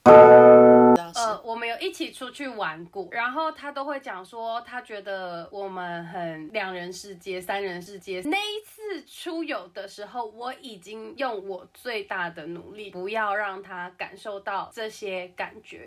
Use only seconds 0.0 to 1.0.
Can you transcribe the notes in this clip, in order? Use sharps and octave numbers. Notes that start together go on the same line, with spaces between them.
B2 A4